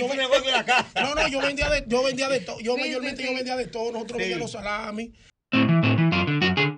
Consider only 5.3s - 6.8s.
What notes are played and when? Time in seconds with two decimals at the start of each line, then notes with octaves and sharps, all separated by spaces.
5.53 A2 C4
5.69 E3
5.83 A2 C4
5.98 E3
6.12 F#2 F4
6.27 D3
6.41 F#2 F#4
6.57 D3 G#4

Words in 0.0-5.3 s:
Un negocio en la casa. No, no, yo vendía de, yo vendía de todo. Yo Sí, mayormente sí, yo vendía de todo. Nosotros Sí. vendíamos salami,